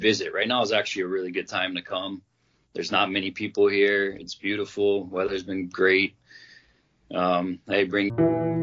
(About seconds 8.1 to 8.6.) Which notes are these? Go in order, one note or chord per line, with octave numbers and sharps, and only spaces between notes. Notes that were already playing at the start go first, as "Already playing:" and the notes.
Already playing: A#2
E3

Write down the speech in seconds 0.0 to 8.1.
visit. Right now is actually a really good time to come. There's not many people here. It's beautiful. Weather's been great. Um, hey, bring